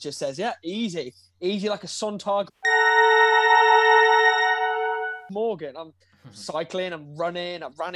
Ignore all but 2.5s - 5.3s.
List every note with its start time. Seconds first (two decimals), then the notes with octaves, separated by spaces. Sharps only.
2.65 A4 F#5 A#5 A#6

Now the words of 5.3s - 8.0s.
Morgan. I'm cycling, I'm running, I ran